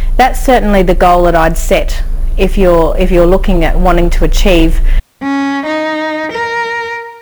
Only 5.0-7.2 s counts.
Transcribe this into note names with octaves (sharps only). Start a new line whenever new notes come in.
C#4
D#4
A#4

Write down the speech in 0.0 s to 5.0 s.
that's certainly the goal that I'd set if you're if you're looking at wanting to achieve,